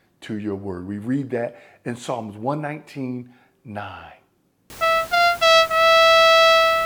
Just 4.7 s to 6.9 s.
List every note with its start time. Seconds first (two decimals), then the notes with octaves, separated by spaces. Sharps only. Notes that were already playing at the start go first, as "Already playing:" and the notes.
4.81 E5
5.12 F5
5.41 E5
5.71 E5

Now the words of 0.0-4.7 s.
to your word. We read that in Psalms 119 9.